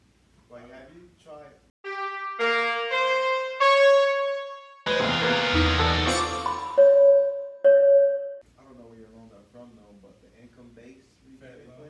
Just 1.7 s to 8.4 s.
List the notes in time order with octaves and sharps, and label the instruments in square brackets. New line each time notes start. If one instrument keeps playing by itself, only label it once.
[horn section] G4
A#3
C5
C#5
[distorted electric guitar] G#3 [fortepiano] B4 C5
[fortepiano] E2 C3 [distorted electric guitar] F4 G#4
[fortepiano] A#3 B3
[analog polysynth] E2 D#4
[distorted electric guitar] B3 D5 [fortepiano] A4
[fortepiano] C4 F4 [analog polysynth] C#6 D6 A6
[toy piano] B5
C#5
C#5